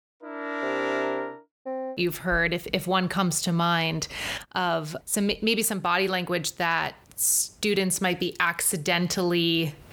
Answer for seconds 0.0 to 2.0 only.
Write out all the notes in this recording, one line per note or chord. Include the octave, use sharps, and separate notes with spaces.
D4 E4 A#4
C3
C4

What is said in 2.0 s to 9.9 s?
you've heard, if, if one comes to mind, of some maybe some body language that students might be accidentally